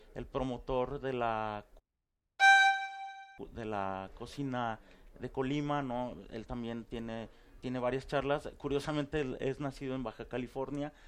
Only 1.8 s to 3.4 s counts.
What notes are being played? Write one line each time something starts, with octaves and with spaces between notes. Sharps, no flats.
G5